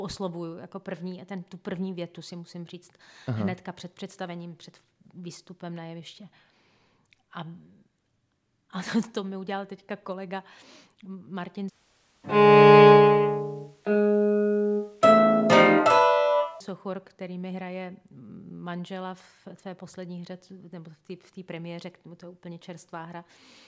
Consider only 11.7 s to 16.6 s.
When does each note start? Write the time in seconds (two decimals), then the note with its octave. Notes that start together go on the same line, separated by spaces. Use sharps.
12.27 D3 G#3
13.87 G#3
15.03 E2 C#3 A3 E5
15.50 F3 G3 D#4
15.86 D4 B4 E5